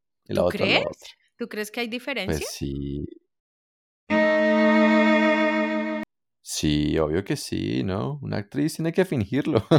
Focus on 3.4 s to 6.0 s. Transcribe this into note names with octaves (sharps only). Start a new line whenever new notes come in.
A3 D#4